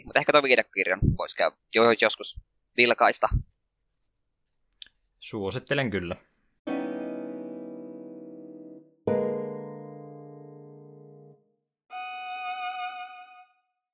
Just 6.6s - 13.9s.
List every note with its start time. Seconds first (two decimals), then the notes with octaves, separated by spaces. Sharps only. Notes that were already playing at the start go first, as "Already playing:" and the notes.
6.67 D#3 G3 B3 C#4 D#4 E4
9.07 D3 G#3 A#3 A#4 B4
11.92 F#5 D#6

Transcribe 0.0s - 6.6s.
Mutta ehkä tuo videokirjan voisi käy joskus vilkaista. Suosittelen kyllä.